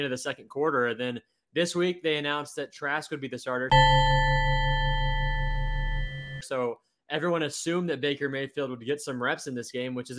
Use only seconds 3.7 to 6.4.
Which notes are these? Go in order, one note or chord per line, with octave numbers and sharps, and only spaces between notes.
D1 C#3 C5 A5 A6 B6 G7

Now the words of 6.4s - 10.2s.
So everyone assumed that Baker Mayfield would get some reps in this game, which is